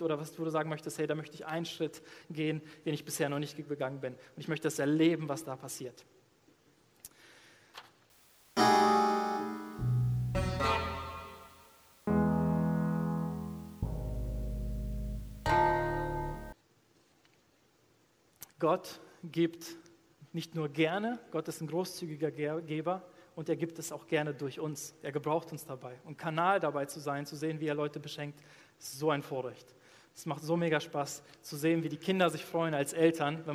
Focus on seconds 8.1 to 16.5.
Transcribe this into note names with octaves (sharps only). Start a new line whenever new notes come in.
G3 A3 D#4 F#4 G#4
B1
E2 D3 F#3
C3 A3
E2 G#3
G#1 B2
D1 F3 D#4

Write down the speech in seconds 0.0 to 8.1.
oder was du sagen möchtest, hey, da möchte ich einen Schritt gehen, den ich bisher noch nicht gegangen bin. Und ich möchte das erleben, was da passiert.